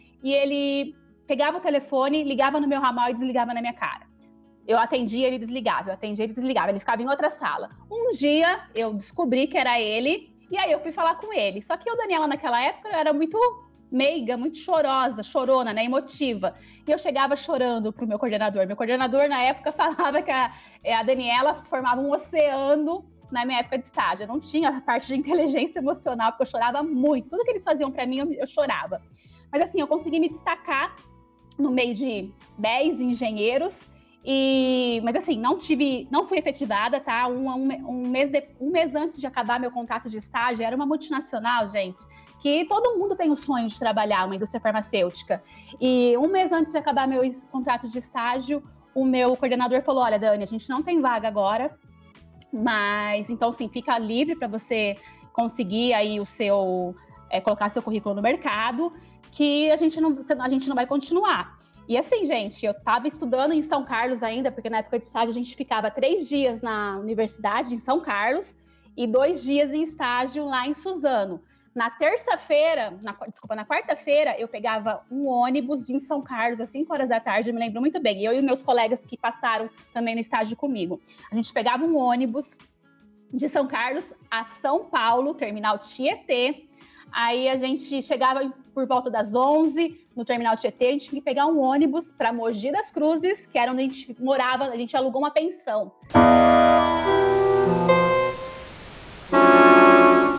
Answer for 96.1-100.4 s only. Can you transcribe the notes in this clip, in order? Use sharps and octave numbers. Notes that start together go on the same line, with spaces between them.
E2 E4 D5 D#5 F5
B2 G4
F3
C5
F3 F#3 A3 C#4 D4 E4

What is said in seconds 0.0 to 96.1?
e ele pegava o telefone, ligava no meu ramal e desligava na minha cara. Eu atendia, ele desligava, eu atendia, ele desligava, ele ficava em outra sala. Um dia eu descobri que era ele, e aí eu fui falar com ele. Só que eu, Daniela, naquela época, eu era muito meiga, muito chorosa, chorona, né, emotiva. E eu chegava chorando pro meu coordenador. Meu coordenador, na época, falava que a, é, a Daniela formava um oceano na minha época de estágio. Eu não tinha a parte de inteligência emocional, porque eu chorava muito. Tudo que eles faziam para mim, eu, eu chorava. Mas assim, eu consegui me destacar no meio de 10 engenheiros E, mas assim, não tive, não fui efetivada, tá? Um, um, um, mês de, um mês antes de acabar meu contrato de estágio, era uma multinacional, gente, que todo mundo tem o sonho de trabalhar, uma indústria farmacêutica. E um mês antes de acabar meu contrato de estágio, o meu coordenador falou: Olha, Dani, a gente não tem vaga agora, mas então sim, fica livre para você conseguir aí o seu é, colocar seu currículo no mercado, que a gente não, a gente não vai continuar. E assim, gente, eu estava estudando em São Carlos ainda, porque na época de estágio a gente ficava três dias na universidade em São Carlos e dois dias em estágio lá em Suzano. Na terça-feira, desculpa, na quarta-feira, eu pegava um ônibus de São Carlos às 5 horas da tarde, eu me lembro muito bem. Eu e meus colegas que passaram também no estágio comigo. A gente pegava um ônibus de São Carlos a São Paulo, terminal Tietê, Aí a gente chegava por volta das 11 no terminal Tietê, a gente tinha que pegar um ônibus para Mogi das Cruzes, que era onde a gente morava, a gente alugou uma pensão.